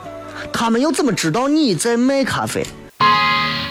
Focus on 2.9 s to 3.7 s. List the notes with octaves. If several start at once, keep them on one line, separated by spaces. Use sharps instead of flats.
D#2 C#4 G#4 C6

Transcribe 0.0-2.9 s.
他们又怎么知道你在卖咖啡？